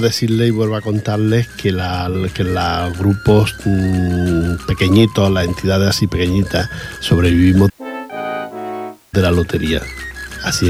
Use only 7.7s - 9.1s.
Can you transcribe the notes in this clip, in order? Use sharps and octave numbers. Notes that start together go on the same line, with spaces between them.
C4 C#4 E4 A4
A1 B2 G#4 D#5 F#5 G5
A2 D#4 E4 F#4